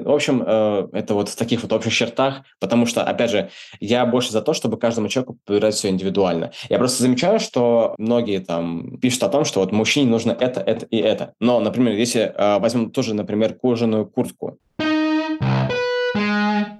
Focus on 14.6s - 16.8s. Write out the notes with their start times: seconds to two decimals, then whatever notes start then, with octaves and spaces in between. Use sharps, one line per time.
14.80 D#4
15.41 C2
15.70 B4
16.15 G#3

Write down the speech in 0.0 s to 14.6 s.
В общем, э, это вот в таких вот общих чертах, потому что, опять же, я больше за то, чтобы каждому человеку подбирать все индивидуально. Я просто замечаю, что многие там пишут о том, что вот мужчине нужно это, это и это. Но, например, если э, возьмем тоже, например, кожаную куртку.